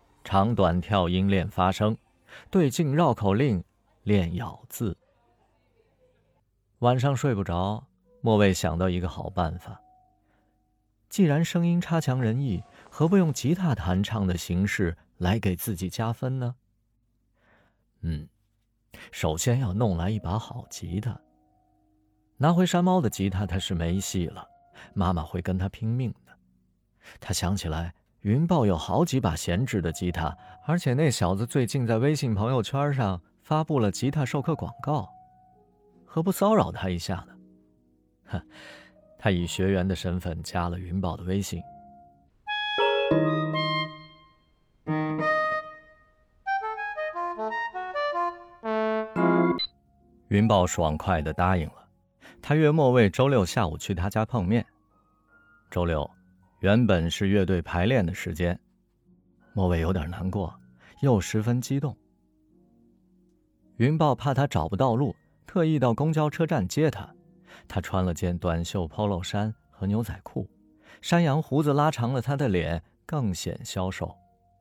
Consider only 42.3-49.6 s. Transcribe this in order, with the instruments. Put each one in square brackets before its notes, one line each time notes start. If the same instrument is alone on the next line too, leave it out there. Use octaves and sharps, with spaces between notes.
[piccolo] G#5
[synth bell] G#4 A#5 E7 [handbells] A#4 C#5
[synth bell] D#3 D#4 E4 [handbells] D#5
[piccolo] D#6
[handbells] D#5 [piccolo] C6
[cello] D#3
D#5
[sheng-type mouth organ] G5
A4
G#5
D#5
F4
A3
A#5
F#4
D5
F4
[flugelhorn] A3
[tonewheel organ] F3 E4 F5 [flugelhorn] G#3 [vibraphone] C4 B5 C#6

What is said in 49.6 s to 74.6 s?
云豹爽快地答应了。他约莫为周六下午去他家碰面。周六，原本是乐队排练的时间。莫蔚有点难过，又十分激动。云豹怕他找不到路，特意到公交车站接他。他穿了件短袖 Polo 衫和牛仔裤，山羊胡子拉长了他的脸，更显消瘦。